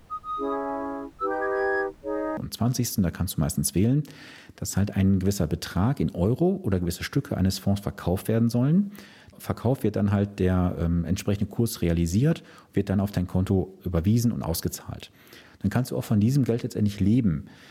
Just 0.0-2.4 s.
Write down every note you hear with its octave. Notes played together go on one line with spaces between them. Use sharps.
D#6
D#6
C#4 E4 G#4
D#4 G4 B4 E6
G6
G#6
G#6
D#4 G#4 C#5